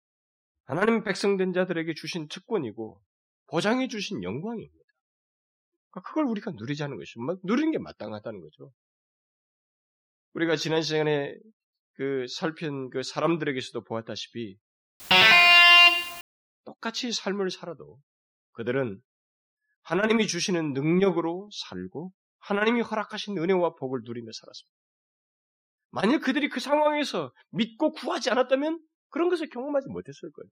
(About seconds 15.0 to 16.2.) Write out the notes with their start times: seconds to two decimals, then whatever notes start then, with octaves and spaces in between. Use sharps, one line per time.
15.12 F#3
15.21 A3
15.31 F4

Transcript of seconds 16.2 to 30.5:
똑같이 삶을 살아도 그들은 하나님이 주시는 능력으로 살고 하나님이 허락하신 은혜와 복을 누리며 살았습니다. 만약 그들이 그 상황에서 믿고 구하지 않았다면 그런 것을 경험하지 못했을 거예요.